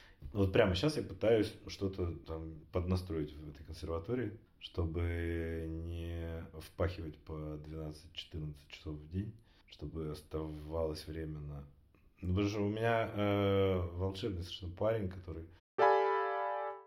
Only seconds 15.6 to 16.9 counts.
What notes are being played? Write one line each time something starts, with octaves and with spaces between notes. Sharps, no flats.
G4 A4 D5 F5 G#5 B5